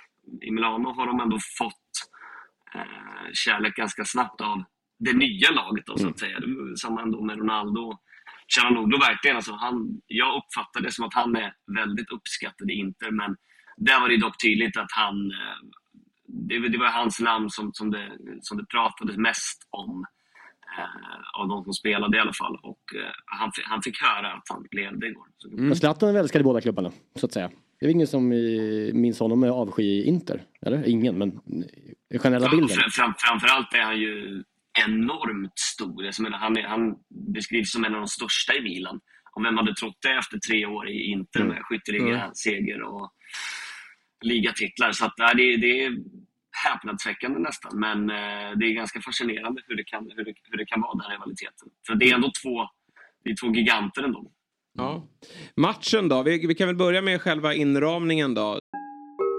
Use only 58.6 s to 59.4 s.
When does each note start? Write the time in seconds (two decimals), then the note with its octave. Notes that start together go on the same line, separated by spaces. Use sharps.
58.74 D4
59.19 G4 A#4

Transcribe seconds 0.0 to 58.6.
i Milano har de ändå fått eh, kärlek ganska snabbt av det nya laget då, så att säga. Det var samma ändå med Ronaldo. Calhanoglu verkligen, alltså han, jag uppfattar det som att han är väldigt uppskattad i Inter, men där var det dock tydligt att han, eh, det, det var hans namn som, som, det, som det pratades mest om av de som spelade i alla fall. Och eh, han, han fick höra att han levde igår. Men Zlatan är väl älskad i båda klubbarna, så att säga. Det är ingen som i- minns honom med avsky i Inter, eller? Ingen, men generella bilden. Fram, fram, framförallt är han ju enormt stor. Menar, han, är, han beskrivs som en av de största i Milan. Och vem hade trott det efter tre år i Inter med skytteliga, Mm. seger och ligatitlar. Så att, det, det häpnadsväckande nästan. Men eh, det är ganska fascinerande hur det kan, hur det, hur det kan vara, den här rivaliteten. För det är ändå två, det är två giganter ändå. Ja. Matchen då? Vi, vi kan väl börja med själva inramningen då.